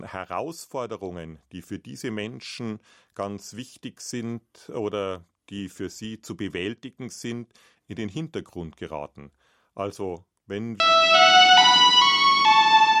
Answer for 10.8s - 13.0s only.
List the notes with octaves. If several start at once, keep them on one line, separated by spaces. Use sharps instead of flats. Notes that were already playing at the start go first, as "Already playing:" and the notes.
Already playing: E5
F#5
B5
C#6
A5